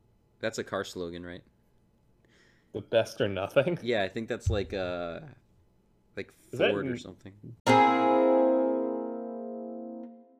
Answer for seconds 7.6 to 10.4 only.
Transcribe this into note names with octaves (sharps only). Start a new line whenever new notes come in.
A#3 C4 E4 G#4